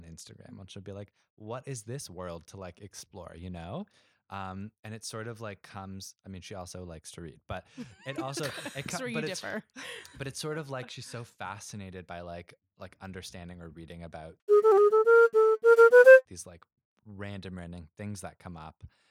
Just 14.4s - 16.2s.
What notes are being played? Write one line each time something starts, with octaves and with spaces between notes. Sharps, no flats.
G#4
A4
G4
G#4
A4
A#4
A4
A#4
A#4
B4
C5